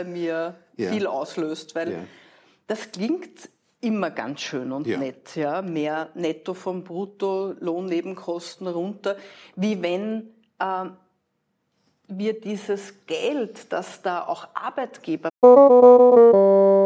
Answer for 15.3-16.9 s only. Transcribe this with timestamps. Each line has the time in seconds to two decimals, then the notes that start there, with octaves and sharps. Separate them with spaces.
15.43 B3
15.56 C#4
15.69 B3
15.82 B3
15.99 B3
16.12 B3
16.16 A#3
16.33 G3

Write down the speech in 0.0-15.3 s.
mir viel auslöst, weil das klingt immer ganz schön und ja. nett, ja. Mehr Netto vom Brutto, Lohnnebenkosten runter, wie wenn äh, wir dieses Geld, das da auch Arbeitgeber